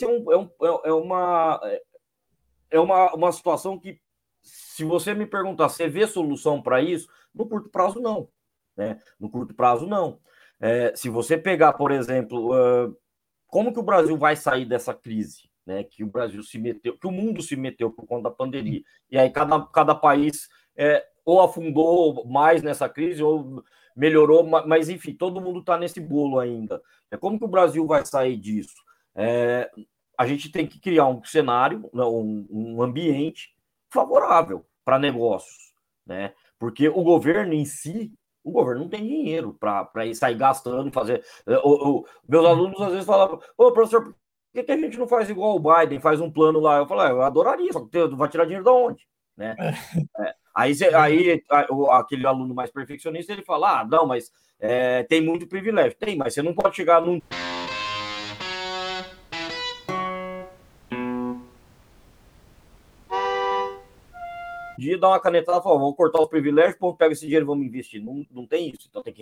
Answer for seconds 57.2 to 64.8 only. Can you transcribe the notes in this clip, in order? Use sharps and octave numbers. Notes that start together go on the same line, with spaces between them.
F2
G#2 C5
F#3
E3
B4
F#3
B2
G4 B4 B5
F5